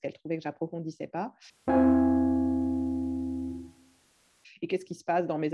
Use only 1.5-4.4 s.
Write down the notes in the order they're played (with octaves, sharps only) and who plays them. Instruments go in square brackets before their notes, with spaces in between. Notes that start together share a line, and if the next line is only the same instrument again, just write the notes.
[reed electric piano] E2 C4 E4 F4 G#5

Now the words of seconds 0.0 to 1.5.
qu'elle trouvait que j'approfondissais pas.